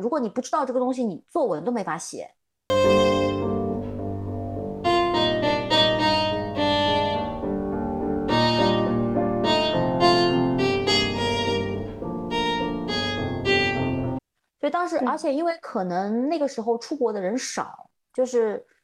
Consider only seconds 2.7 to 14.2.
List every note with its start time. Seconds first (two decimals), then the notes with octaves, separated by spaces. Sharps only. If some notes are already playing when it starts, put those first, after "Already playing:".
Already playing: G2 C5
2.84 D3 G3 A#3
3.13 G2
3.41 D3 G3 A#3
3.70 G1
3.98 G2 D3
4.27 G1
4.56 G2 D3
4.84 C2 F4
5.13 A#2 G3 A#3 D#4
5.41 C2 D4
5.70 A#2 G3 A#3 D#4
5.99 G2 D#4
6.28 D#3 G#3 D#4
6.57 G2 D4
6.86 D#3 G#3 D#4
7.14 D#2
7.42 D3 G3
7.72 D#2
8.00 D3 G3
8.29 A#2 D#4
8.58 G3 D4 F4
8.86 A#2
9.15 G3 D4 F4
9.43 D2 D#4
9.73 C3 F3 C4
10.01 D2 F4
10.30 C3 F3 C4
10.58 G1 G4
10.87 G2 D#3 G3 A#3 G#4
11.16 G1 A#4
11.45 G2 D#3 G3 A#3
11.73 D2
12.02 D3 F3 A#3
12.31 D2 A#4
12.59 D3 F3 A#3
12.89 G1 G#4
13.17 F2 C3 D#3
13.46 G1 G4
13.75 F2 C3 D#3
14.03 C3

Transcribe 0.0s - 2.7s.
如果你不知道这个东西，你作文都没法写。